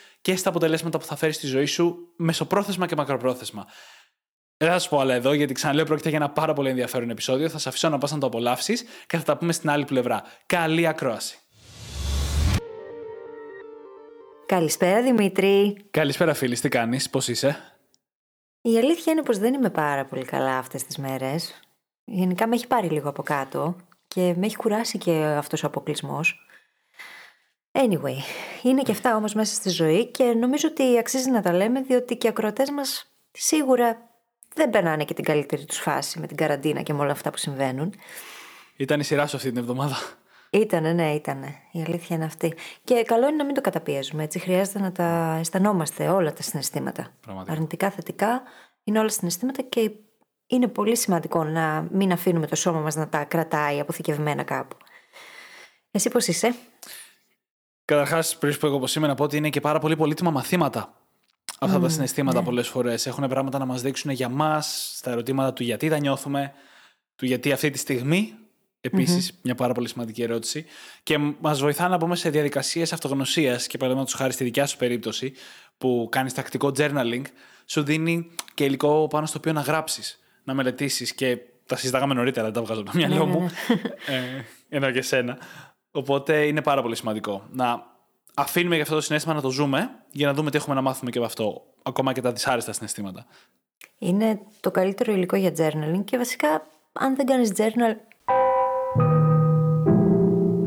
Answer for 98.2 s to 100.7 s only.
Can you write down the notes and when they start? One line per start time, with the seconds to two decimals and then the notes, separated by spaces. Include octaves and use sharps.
98.28 C5 G5 B5
98.95 A#2 D#3 B4 D#6
99.86 A#2 F3 G#3 E4 G4